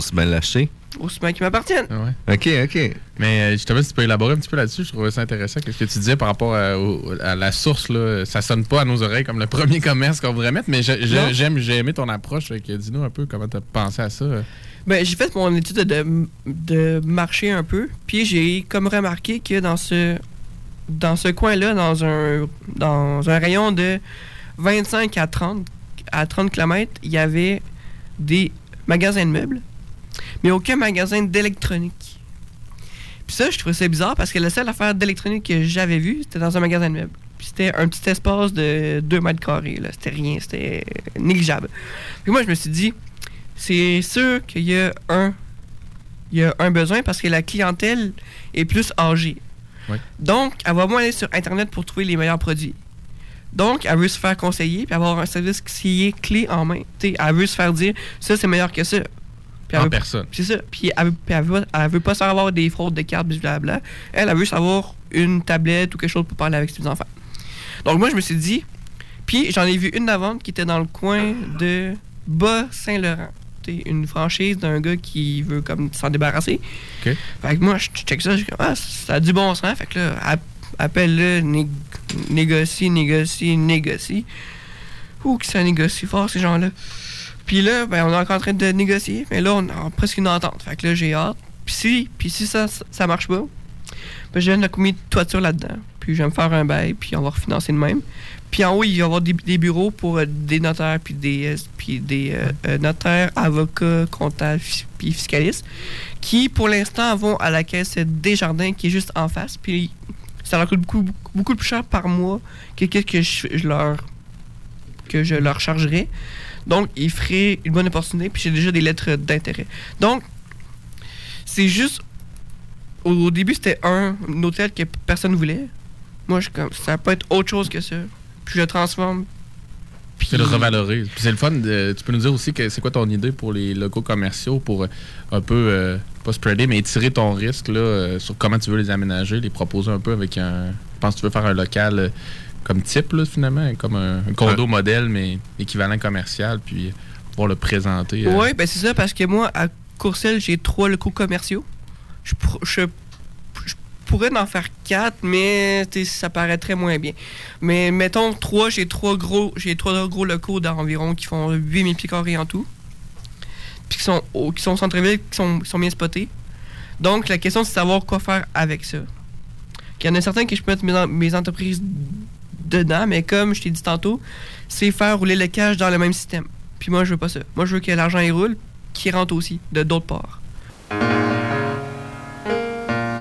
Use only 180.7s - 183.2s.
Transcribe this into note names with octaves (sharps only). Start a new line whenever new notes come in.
G#2
A#2
G#2
A#2
C#3
G#3
A#3
A#2